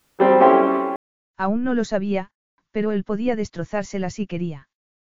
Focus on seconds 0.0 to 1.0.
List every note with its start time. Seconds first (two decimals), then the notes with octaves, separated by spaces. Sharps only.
0.19 F#3 G3 C4 G4
0.40 C#4 E4 G4 A4 G5 C6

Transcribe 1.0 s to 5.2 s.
Aún no lo sabía, pero él podía destrozársela si quería.